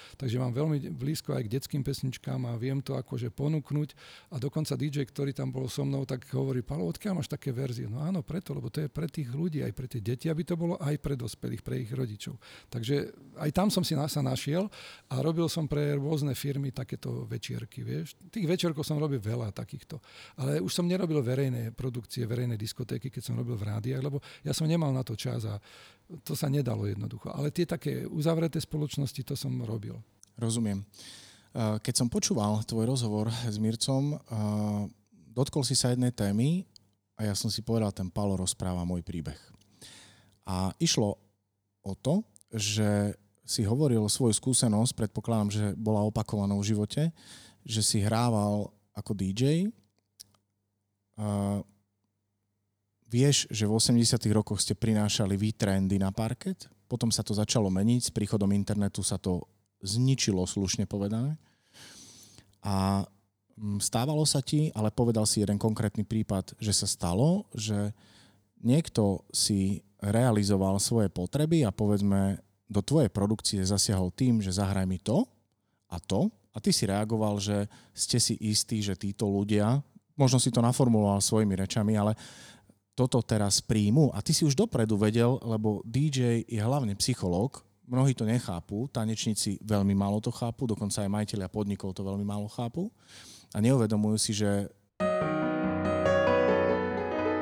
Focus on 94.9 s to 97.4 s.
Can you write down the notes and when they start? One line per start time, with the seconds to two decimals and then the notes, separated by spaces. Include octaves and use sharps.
95.00 F#3 D#5
95.21 D#3
95.42 B3
95.63 F#2
95.85 F#3 D#5
96.05 D#3 C#5
96.27 B3 B4
96.48 F#2 A4
96.69 B3 A4
96.91 F#3
96.97 G#4
97.11 D#4
97.19 B4
97.25 A4